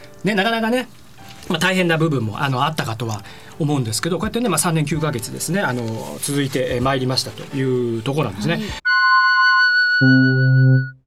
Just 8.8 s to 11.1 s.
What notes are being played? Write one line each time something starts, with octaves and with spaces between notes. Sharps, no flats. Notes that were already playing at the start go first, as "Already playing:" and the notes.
C6 F#6
C3